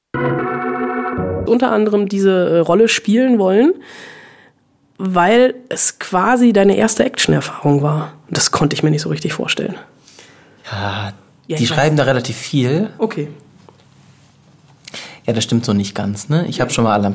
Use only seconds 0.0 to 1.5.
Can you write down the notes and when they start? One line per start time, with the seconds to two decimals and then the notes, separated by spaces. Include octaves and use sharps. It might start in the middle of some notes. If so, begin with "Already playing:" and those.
0.14 C#3 B3 E4 F4 B4
0.39 B3 F#4 A4
1.17 F#2 D#3 F#3